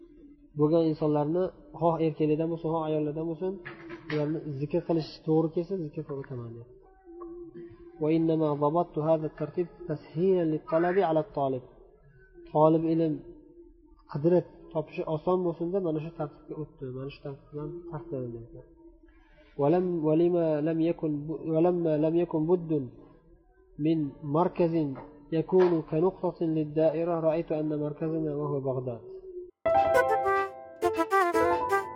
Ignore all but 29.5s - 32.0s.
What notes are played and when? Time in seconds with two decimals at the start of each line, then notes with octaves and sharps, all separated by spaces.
29.66 E5
29.75 G5
29.85 E5
29.94 B4 C5
30.09 A4
30.24 G4
30.82 F4 A4
30.97 E4
31.11 G4
31.22 F4
31.33 E4 A4
31.40 B4
31.44 F4
31.50 A5
31.61 B5
31.70 G4